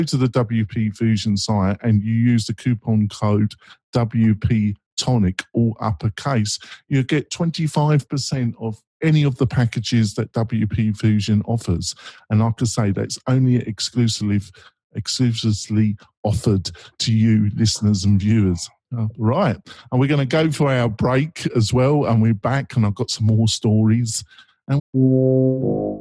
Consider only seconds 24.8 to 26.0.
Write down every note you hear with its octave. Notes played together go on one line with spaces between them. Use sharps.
C3
G#1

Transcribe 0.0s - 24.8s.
to the WP Fusion site and you use the coupon code WP Tonic, all uppercase, you get 25% of any of the packages that WP Fusion offers. And like I say, that's only exclusively exclusively offered to you, listeners and viewers. Oh, right. And we're going to go for our break as well. And we're back, and I've got some more stories. And